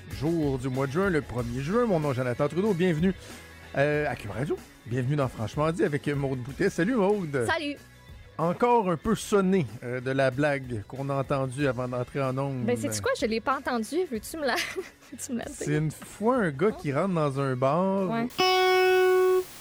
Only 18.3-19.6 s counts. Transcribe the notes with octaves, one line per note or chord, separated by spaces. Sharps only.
F#4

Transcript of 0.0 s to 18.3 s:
jour du mois de juin, le 1er juin. Mon nom est Jonathan Trudeau. Bienvenue euh, à Cube Radio. Bienvenue dans Franchement dit avec Maude Boutet. Salut Maude. Salut! Encore un peu sonné euh, de la blague qu'on a entendue avant d'entrer en ondes. Ben, c'est quoi? Je l'ai pas entendu. Veux-tu me la, la dire? C'est une fois un gars qui rentre dans un bar, Ouais.